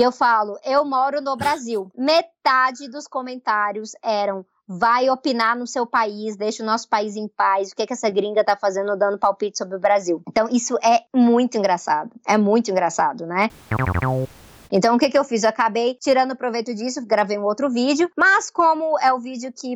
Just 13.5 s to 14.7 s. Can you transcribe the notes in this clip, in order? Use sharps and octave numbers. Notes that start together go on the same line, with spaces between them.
A2
C3
F#2
F2
C3